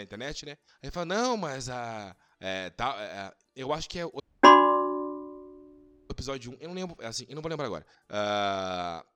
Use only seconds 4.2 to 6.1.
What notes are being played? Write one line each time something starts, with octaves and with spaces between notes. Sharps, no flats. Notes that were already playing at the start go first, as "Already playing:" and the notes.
D4 F#4 D5 B5 C6 D6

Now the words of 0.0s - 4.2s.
na internet, né? Aí fala, não, mas a, é, tal, é, eu acho que é o